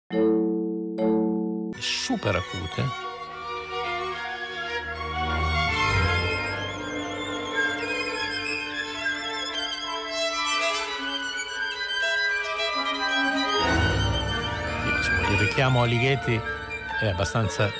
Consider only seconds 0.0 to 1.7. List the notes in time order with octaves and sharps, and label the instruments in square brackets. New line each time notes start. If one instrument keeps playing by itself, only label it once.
[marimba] F#3 A3 E4 A4 C#5
F#3 A3 E4 A4 C#5